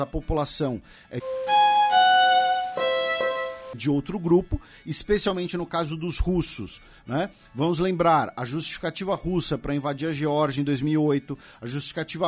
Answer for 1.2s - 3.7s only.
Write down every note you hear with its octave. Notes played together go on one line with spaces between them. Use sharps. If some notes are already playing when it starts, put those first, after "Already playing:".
Already playing: C5
G#5
F#5
C5 E5
C5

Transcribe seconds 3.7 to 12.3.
de outro grupo, especialmente no caso dos russos. Né? Vamos lembrar, a justificativa russa para invadir a Geórgia em 2008, a justificativa